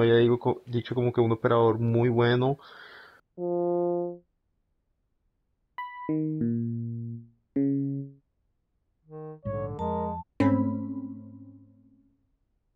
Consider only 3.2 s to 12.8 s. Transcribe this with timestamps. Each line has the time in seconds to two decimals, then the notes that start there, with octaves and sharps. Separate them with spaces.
3.39 F3
5.78 B5
6.09 D#3
6.41 A#2
7.56 C#3
9.05 D#3
9.45 A#1 G#2 D3 G3 C#5
9.79 F2 G#3 A#4 A5
10.40 G#2 A3 C4 C#4 B5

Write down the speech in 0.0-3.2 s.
haya digo, dicho como que un operador muy bueno,